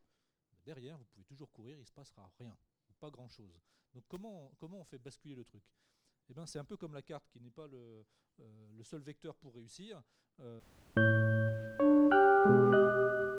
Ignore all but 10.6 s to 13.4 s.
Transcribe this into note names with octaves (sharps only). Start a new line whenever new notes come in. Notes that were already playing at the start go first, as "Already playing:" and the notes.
A2 C#5 G6
D4 C#5
G4 G5 F6 F#6
B2 G#3
D#5 F#6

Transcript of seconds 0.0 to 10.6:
Derrière, vous pouvez toujours courir, il ne se passera rien, pas grand-chose. Donc comment, comment on fait basculer le truc? Eh ben, c'est un peu comme la carte qui n'est pas le, euh, seul vecteur pour réussir.